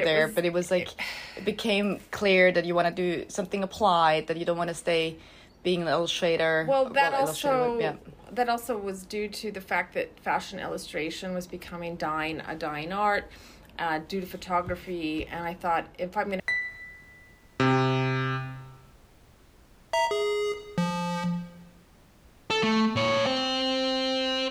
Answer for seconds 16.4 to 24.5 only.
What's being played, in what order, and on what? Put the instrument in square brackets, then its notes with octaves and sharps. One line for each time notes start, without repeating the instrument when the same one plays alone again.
[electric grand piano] B6
C3
[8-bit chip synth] E5 A#5
G#4
F3
[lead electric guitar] A4
A3
A#2 C#5
C5 G5